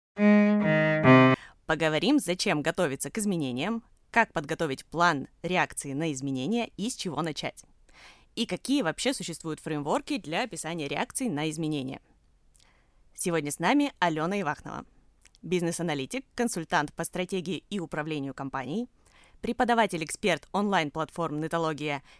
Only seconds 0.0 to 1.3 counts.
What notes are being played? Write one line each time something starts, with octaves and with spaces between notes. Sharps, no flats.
G#3
D#3
C3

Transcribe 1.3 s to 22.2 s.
Поговорим, зачем готовиться к изменениям, как подготовить план реакции на изменения и с чего начать. И какие вообще существуют фреймворки для описания реакций на изменения. Сегодня с нами Алена Ивахнова, бизнес-аналитик, консультант по стратегии и управлению компанией– преподаватель-эксперт онлайн-платформ «Нетология»